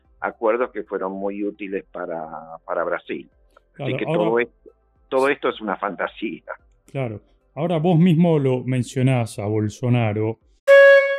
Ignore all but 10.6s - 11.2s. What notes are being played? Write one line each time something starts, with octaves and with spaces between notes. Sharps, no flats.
C#5